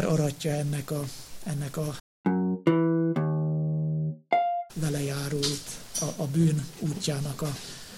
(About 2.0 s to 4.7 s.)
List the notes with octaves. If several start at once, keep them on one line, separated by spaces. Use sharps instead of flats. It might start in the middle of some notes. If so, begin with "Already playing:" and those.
F#2
E3
D#2
F5